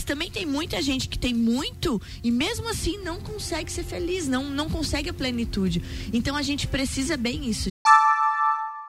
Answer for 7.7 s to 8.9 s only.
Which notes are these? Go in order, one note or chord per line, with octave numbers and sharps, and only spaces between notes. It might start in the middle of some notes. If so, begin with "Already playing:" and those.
A5 D6 E6 A6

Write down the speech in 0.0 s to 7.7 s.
também tem muita gente que tem muito e mesmo assim não consegue ser feliz, não não consegue a plenitude. Então a gente precisa bem isso,